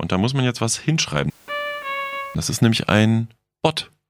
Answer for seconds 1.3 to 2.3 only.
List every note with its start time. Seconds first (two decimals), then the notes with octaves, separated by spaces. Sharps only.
1.49 D5
1.84 C#5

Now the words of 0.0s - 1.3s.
Und da muss man jetzt was hinschreiben.